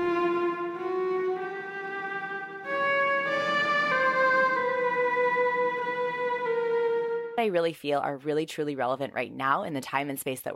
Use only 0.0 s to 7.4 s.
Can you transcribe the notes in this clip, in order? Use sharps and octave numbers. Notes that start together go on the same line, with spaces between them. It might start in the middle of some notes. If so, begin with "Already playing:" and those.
Already playing: F4
F#4
G4
C#5
D5
C5
B4
B4
A#4